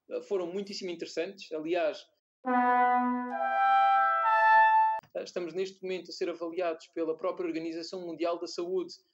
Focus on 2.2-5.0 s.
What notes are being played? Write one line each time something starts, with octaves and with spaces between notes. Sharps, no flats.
B3 B4
E5 G5
A5